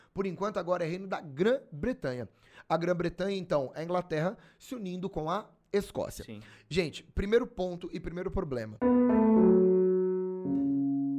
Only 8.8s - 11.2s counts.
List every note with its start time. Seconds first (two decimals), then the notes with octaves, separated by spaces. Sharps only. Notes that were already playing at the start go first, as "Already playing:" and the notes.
8.82 B3
9.09 A3
9.36 F#3
10.45 C#3